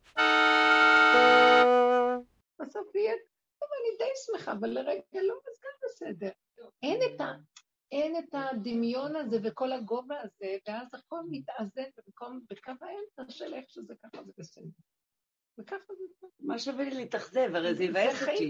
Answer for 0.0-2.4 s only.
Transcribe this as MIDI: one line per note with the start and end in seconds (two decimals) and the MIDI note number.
0.18 1.62 63
0.18 1.62 69
0.18 1.62 78
0.18 1.63 89
1.14 2.17 59